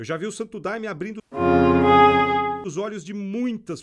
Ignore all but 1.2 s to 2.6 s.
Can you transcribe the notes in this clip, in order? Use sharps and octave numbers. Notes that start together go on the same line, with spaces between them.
F2 C#3 F4
G#4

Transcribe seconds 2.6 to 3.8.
os olhos de muitas